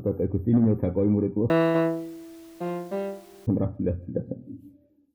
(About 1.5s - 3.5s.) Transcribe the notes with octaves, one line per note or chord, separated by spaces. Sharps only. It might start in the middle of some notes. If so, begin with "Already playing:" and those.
Already playing: E3
F3
G3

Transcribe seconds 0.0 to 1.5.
kayak gusti ini nyudah kau murid tua